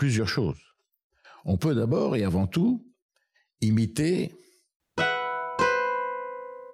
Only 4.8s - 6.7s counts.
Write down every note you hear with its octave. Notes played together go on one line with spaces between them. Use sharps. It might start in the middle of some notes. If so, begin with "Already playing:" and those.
B4 E5 F#5
B4 C5